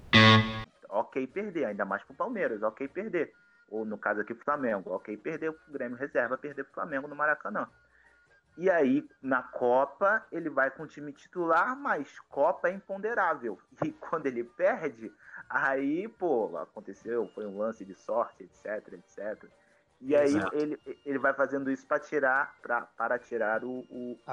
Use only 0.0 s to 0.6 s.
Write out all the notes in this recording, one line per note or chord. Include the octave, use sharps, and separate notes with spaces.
A2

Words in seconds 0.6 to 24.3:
ok perder, ainda mais pro Palmeiras, ok perder. Ou no caso aqui, Flamengo, ok perder o Grêmio reserva, perder pro Flamengo no Maracanã. E aí, na Copa, ele vai com o time titular, mas Copa é imponderável. E quando ele perde, aí, pô, aconteceu, foi um lance de sorte, etc, etc. E aí ele, ele vai fazendo isso para tirar, pra, para tirar o, o a,